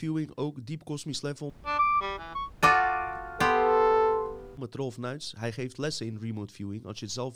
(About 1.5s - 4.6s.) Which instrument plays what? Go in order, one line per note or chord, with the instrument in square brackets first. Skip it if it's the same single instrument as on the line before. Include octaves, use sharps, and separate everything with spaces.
[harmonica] D4
D6
G3
E3
C#6
[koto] F4 F#4 A4 [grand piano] D6 F6 D#7
[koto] B3 G4 [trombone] A4 [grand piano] C6